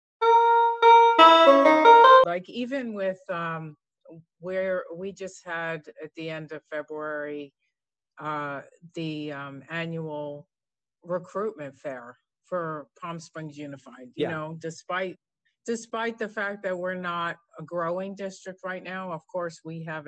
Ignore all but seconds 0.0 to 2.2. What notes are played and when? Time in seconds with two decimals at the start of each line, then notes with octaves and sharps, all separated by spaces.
0.22 A#4
0.83 A#4
1.19 E4
1.47 C#4
1.65 D#4
1.85 A#4
2.04 C5